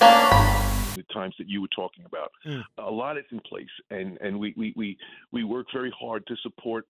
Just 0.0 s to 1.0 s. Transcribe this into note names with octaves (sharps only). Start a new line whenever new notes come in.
A#3 C#4 D4
G1 B5